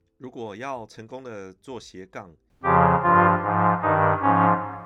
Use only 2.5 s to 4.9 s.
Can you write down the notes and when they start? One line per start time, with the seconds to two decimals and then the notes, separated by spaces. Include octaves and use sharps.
2.63 F2 C#3 F3 G4
3.03 G2 F3 F4
3.42 G#2 F3
3.82 G2 D#3 D#4
4.21 G#2 F3 C#4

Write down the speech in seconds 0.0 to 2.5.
如果要成功的做斜杠，